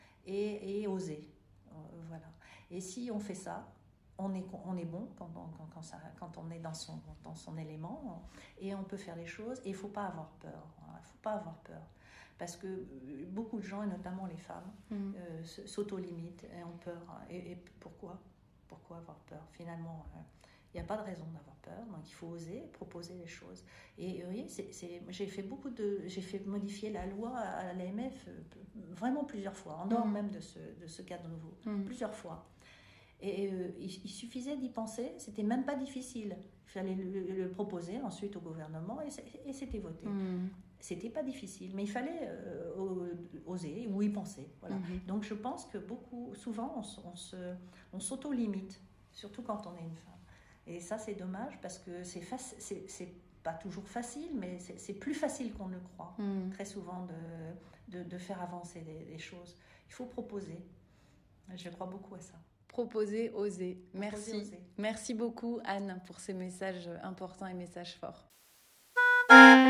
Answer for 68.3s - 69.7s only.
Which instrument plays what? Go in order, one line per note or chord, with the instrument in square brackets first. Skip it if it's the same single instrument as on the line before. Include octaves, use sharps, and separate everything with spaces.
[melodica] B4
[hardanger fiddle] C4 [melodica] A#4 F5 G#5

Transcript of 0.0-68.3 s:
et, et oser. voilà. Et si on fait ça, on est, on est bon quand on, quand, ça, quand on est dans son, dans son élément et on peut faire les choses et il ne faut pas avoir peur. Il ne faut pas avoir peur. Parce que euh, beaucoup de gens, et notamment les femmes, mm. euh, s'auto-limitent et ont peur. Et, pourquoi? Pourquoi avoir peur? Finalement, euh, il n'y a pas de raison d'avoir peur, donc il faut oser proposer les choses. Et vous voyez, j'ai fait beaucoup de, j'ai fait modifier la loi à l'AMF vraiment plusieurs fois, en dehors mm. même de ce, de ce cadre nouveau, mm. plusieurs fois. Et euh, il, suffisait d'y penser, c'était même pas difficile. Il fallait le, proposer ensuite au gouvernement et c'était voté. Mmh. C'était pas difficile, mais il fallait euh, oser ou y penser. Voilà. Mmh. Donc je pense que beaucoup, souvent, on, on s'auto-limite, surtout quand on est une femme. Et ça, c'est dommage parce que c'est, pas toujours facile, mais c'est, plus facile qu'on ne le croit, mmh. très souvent, de, de, de faire avancer des choses. Il faut proposer. Je crois beaucoup à ça. Proposer, oser. Merci. Merci beaucoup Anne pour ces messages importants et messages forts.